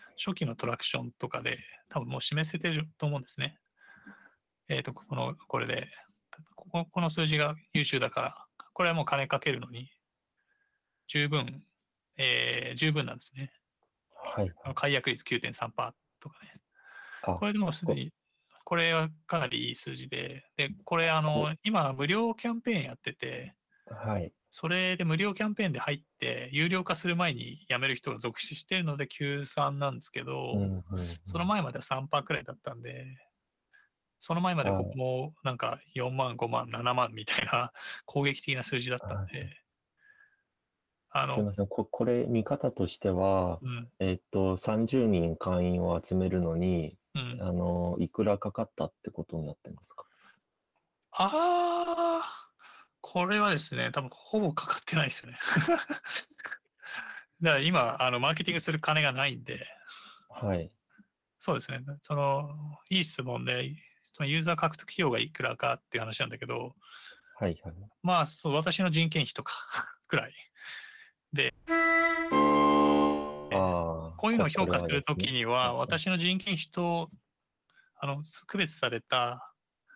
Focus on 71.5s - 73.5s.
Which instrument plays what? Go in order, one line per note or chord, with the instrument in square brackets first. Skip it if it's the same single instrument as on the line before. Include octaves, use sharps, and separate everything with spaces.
[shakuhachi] E4
[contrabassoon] D2 [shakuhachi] C6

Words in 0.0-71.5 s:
初期のトラクションとかで、多分もう示せてると思うんですね。えっ、と、この、これで、こここの数字が優秀だから、これはもう金かけるのに、十分、えー十分なんですね。はい。解約率9.3%とかね。あこれでもうすでに、これはかなりいい数字で、で、これ、あの、今、無料キャンペーンやってて、はい。それで無料キャンペーンで入って、有料化する前に辞める人が続出しているので、93なんですけど、うんうん その前までは3%くらいだったんで、その前までここもなんか4万、5万、7万みたいな 攻撃的な数字だったんで、あの、すみません。ここれ、見方としては、うん、えっと、30人会員を集めるのに、うん。あの、いくらかかったってことになってるんですか？ああ、これはですね、多分ほぼかかってないですよね。だから今、あの、マーケティングする金がないんで、はい。そうですね。その、いい質問で、そのユーザー獲得費用がいくらかっていう話なんだけど、はいはい。まあ、そう、私の人件費とか くらい。で。